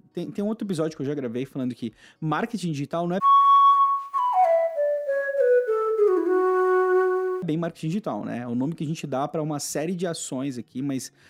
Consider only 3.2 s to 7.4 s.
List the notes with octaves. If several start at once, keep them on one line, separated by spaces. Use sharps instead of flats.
C#6
C#6
B5
F#5
E5
D5
C#5
C#5
B4
A4
G#4
F#4
E4
F#4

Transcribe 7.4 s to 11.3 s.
bem marketing digital, né? É o nome que a gente dá para uma série de ações aqui, mas